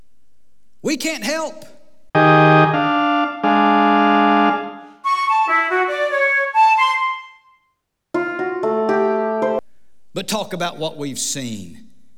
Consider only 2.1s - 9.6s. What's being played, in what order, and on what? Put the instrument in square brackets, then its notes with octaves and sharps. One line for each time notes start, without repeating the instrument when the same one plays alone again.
[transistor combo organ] D#3 G4 G#4 D#5
D4 F5
G#3 D4 F5
[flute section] C#6
A5
E4
F#4
D5
C#5
A5
C6
[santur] F4
F#4
A3
G4
C5